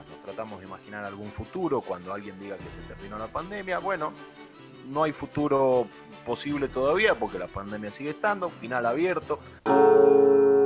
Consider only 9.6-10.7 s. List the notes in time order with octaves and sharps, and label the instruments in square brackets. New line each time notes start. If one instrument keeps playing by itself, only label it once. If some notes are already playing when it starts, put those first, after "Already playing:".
[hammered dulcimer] A2 C#3 F#3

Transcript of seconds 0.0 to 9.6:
Nos tratamos de imaginar algún futuro cuando alguien diga que se terminó la pandemia. Bueno, no hay futuro posible todavía porque la pandemia sigue estando, final abierto,